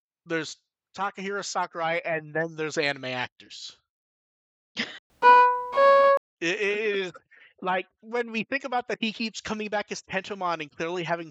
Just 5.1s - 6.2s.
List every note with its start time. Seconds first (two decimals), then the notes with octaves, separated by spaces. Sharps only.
5.23 B4
5.75 C#5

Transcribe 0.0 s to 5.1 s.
there's Takahiro Sakurai, and then there's anime actors. it,